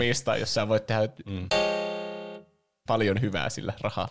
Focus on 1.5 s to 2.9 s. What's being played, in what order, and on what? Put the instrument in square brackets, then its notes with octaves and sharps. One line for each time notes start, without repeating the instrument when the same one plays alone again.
[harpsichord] F3 G#3 G4 C#5 D#5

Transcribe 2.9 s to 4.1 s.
paljon hyvää sillä rahaa.